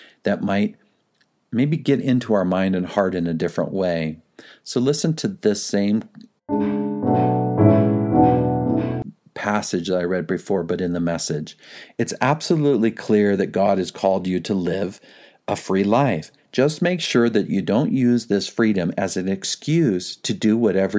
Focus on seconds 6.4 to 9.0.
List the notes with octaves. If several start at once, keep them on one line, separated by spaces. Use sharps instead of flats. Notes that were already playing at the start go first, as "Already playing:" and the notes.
C#3 G#3 D4
B2 F#3 A3 D4
A2 E3 G#3 C#4 E4
E2 B2 F#3 B3 D4
B2 A3 C#4 E4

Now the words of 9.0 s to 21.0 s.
passage that I read before, but in the message. It's absolutely clear that God has called you to live a free life. Just make sure that you don't use this freedom as an excuse to do whatever